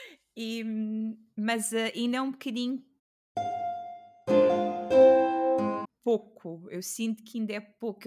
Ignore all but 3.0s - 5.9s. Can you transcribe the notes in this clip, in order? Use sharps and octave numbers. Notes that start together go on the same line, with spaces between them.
F5
F3 G#3 A#3 D4 F4
F5
C4 E4 C5
G#3